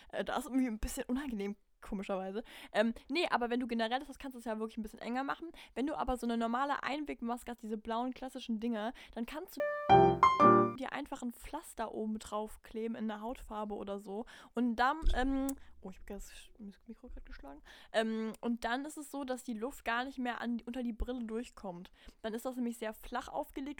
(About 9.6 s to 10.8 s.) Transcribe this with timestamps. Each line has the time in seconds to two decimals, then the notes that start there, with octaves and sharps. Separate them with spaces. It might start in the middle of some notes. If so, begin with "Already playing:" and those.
Already playing: D5
9.89 C2 C3 F3 G5
10.23 C6
10.40 A#2 G3 D4 D6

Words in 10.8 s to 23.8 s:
dir einfach ein Pflaster oben drauf kleben in der Hautfarbe oder so. Und dann, ähm, oh, ich habe das Mikro gerade geschlagen. Ähm, und dann ist es so, dass die Luft gar nicht mehr an, unter die Brille durchkommt. Dann ist das nämlich sehr flach aufgelegt.